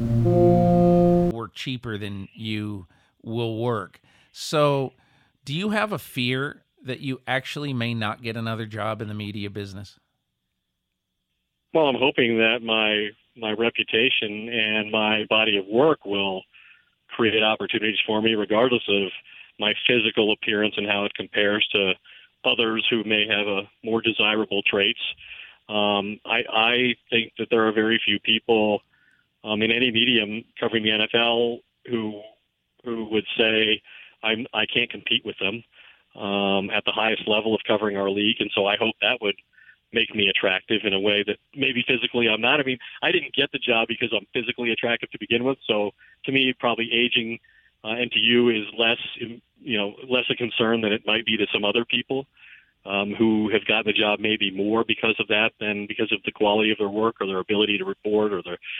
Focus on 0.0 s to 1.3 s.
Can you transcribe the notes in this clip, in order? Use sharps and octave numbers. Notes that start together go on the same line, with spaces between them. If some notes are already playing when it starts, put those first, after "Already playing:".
Already playing: A#2
F3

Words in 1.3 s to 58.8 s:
work cheaper than you will work. So, do you have a fear that you actually may not get another job in the media business? Well, I'm hoping that my my reputation and my body of work will create opportunities for me regardless of my physical appearance and how it compares to others who may have a more desirable traits. Um, I, I think that there are very few people um, in any medium covering the NFL who who would say I'm, I can't compete with them um, at the highest level of covering our league, and so I hope that would make me attractive in a way that maybe physically I'm not. I mean, I didn't get the job because I'm physically attractive to begin with, so to me, probably aging uh, and to you is less, you know, less a concern than it might be to some other people um, who have gotten the job maybe more because of that than because of the quality of their work or their ability to report or their